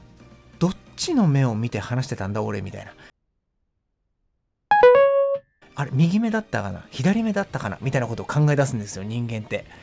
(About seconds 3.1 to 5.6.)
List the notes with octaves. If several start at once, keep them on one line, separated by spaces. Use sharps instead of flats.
G#5
B4
C#5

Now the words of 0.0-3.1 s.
どっちの目を見て話してたんだ俺みたいな。